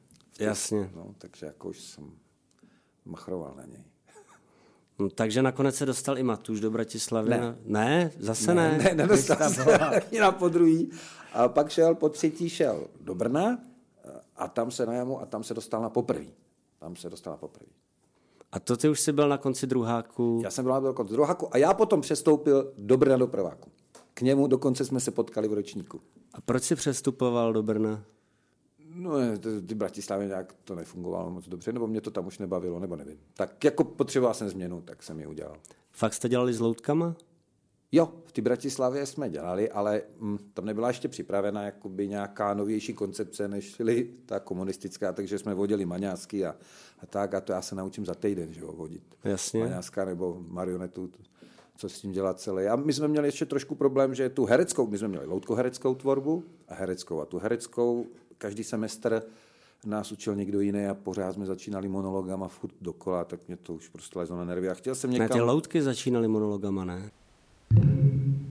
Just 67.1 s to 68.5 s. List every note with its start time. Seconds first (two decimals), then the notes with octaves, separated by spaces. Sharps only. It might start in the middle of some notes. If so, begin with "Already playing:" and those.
67.71 A2
67.77 F3
67.83 C#3